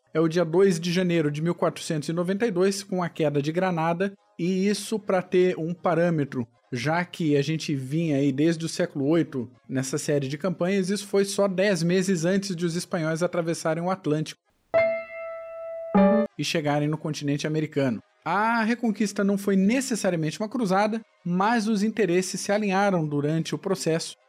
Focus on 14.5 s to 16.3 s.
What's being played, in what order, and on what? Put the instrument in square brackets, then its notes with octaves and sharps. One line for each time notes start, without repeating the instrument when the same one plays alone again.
[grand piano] E5 C7
[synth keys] G3 [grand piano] G#4 D5
[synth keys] A3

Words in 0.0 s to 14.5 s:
é o dia 2 de janeiro de 1492, com a queda de Granada, e isso para ter um parâmetro, já que a gente vinha aí desde o século 8 nessa série de campanhas, isso foi só 10 meses antes de os espanhóis atravessarem o Atlântico